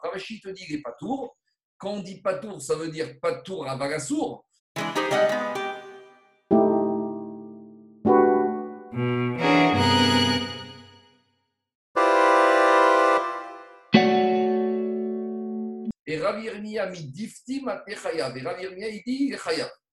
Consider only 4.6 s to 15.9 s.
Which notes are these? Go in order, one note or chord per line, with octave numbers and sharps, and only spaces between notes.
E3 G#3 D4
D#4 G4 G#4 C5
G3 G#3 D#5 F5 F#5
G#3 B3
G4
A3 D#4 E4 G4
A3 D4 F#4 G4 B4
B2
E3 C#4 D4 F#4 G#4 A#4
G2 C3 B3 G#4 A#4 F#6
E4 F4 G4 B4 C5 D5
A3 F#4 C#5 D5 F#5